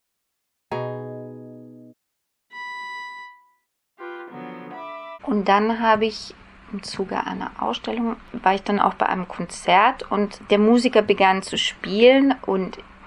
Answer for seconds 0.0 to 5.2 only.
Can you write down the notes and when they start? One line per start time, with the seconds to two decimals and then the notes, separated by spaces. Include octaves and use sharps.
0.71 B2 D#4 G#4
2.52 B5
3.96 F4 G4 B4
4.30 D3 F3 F#3 B3
4.72 E5 B5 D6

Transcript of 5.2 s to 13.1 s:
Und dann habe ich im Zuge einer Ausstellung war ich dann auch bei einem Konzert und der Musiker begann zu spielen und